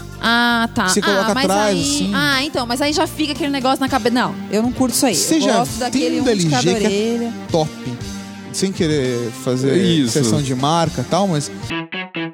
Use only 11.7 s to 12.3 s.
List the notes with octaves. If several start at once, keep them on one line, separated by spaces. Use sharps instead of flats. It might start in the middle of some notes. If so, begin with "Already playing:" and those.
E3
F#3
E3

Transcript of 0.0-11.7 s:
Ah, tá. Você coloca ah, mas atrás, aí... assim. Ah, então, mas aí já fica aquele negócio na cabeça. Não, eu não curto isso aí. Você eu já gosto daquele um de LG que é top. Sem querer fazer Isso. sessão de marca e tal, mas